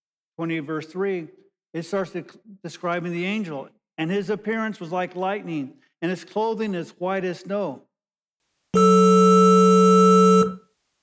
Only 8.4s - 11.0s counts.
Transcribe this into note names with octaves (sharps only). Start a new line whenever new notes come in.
F#3 A4 E6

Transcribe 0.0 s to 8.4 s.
20, verse 3, it starts describing the angel. And his appearance was like lightning, and his clothing as white as snow.